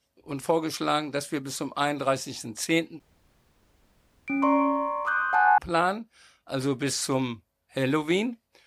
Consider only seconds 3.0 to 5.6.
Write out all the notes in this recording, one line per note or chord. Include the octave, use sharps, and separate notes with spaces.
C#4 D7
D5 A#5 C6 C#6
C6 D6 D#6 F#6 G6
F#5 G#5 A5 F#6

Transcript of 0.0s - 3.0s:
und vorgeschlagen, dass wir bis zum 31.10.